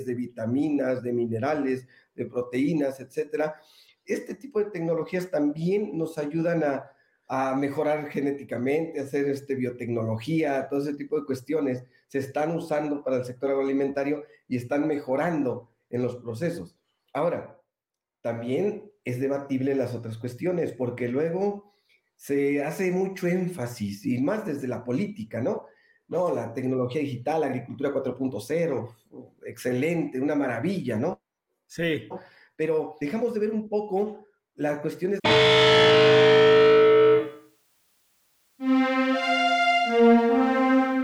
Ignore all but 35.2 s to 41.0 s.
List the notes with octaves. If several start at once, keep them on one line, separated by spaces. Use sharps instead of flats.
D#4 A4
C4
F5
A#3
C4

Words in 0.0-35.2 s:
de vitaminas, de minerales, de proteínas, etcétera. Este tipo de tecnologías también nos ayudan a, a mejorar genéticamente, hacer este, biotecnología, todo ese tipo de cuestiones se están usando para el sector agroalimentario y están mejorando en los procesos. Ahora, también es debatible las otras cuestiones, porque luego se hace mucho énfasis, y más desde la política, ¿no? No, la tecnología digital, la agricultura 4.0, excelente, una maravilla, ¿no? Sí. Pero dejamos de ver un poco las cuestiones